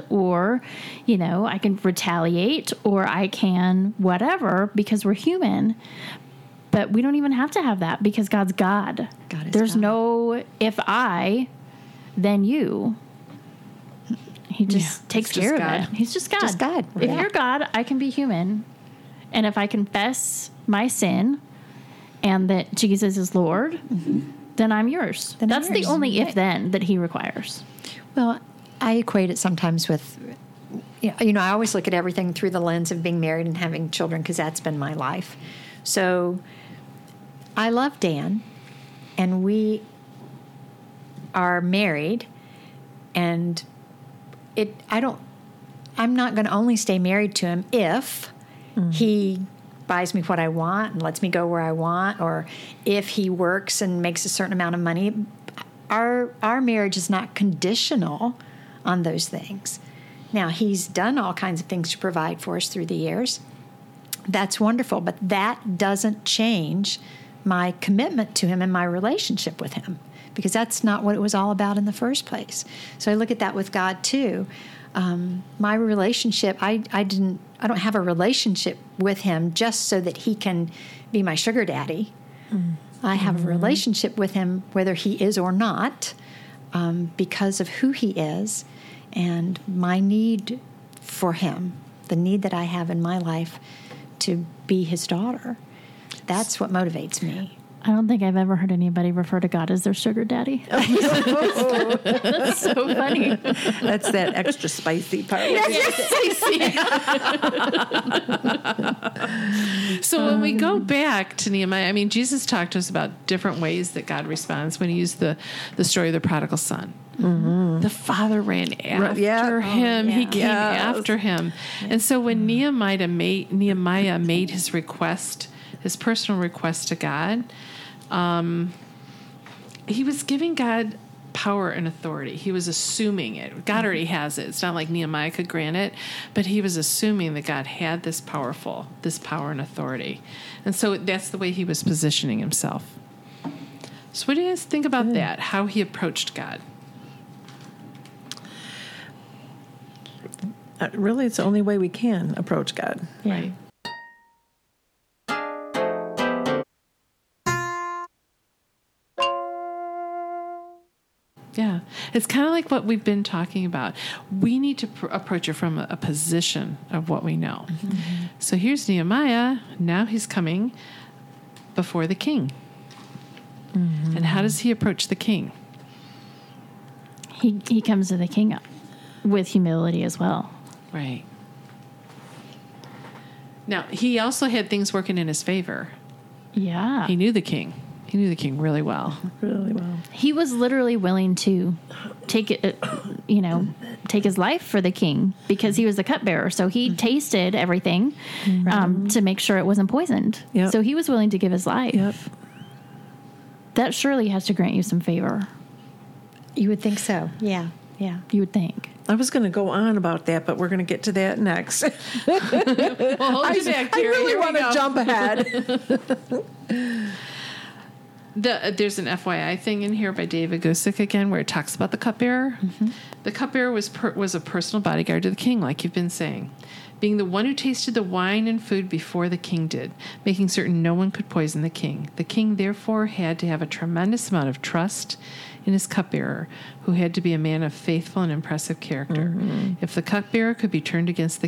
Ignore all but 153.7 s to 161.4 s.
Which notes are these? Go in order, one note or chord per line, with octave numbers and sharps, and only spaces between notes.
A#5
D4 G#4 D#5 F5 A5
F3 A3 D#4 F#4 G#4
F3 G#3 B3 G4 C5 E5
D3 A#3 C4 F#4 G4
F4
F4 C#5 C6 F7